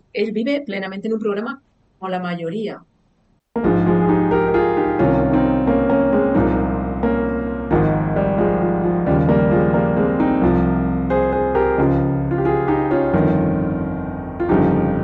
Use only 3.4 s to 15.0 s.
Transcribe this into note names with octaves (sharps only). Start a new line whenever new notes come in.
A#3
A#1 G#2 F3 G#3
F3 G#3
G#4
D#4 G4
G4 A#4
A#4
F4 G#4
D#4 G4
C2 C3 D#3 C#4 F4
C4 D#4
A#3 C#4
A#3 C#4
G#3 C4
C2 A#2 F3 C4 D#4
A#3 C#4
G#1 G#2 D#3 F3
G3
F3 G#3
F3
F3
D#2 C#3 F3 G3
G3 A#3
F3 G#3
G3 A#3
G#3 C4
C4 D#4
C2 C3 F3
G#4 C5
G#4 C5
G4 A#4
C#2 C#3 F3
F4
G4
F4 G#4
D#4 G4
C#4 F4
G1 F2 D#3
F4
G1 F2 C#3 F3 D#4 G4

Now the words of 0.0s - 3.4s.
él vive plenamente en un programa como la mayoría.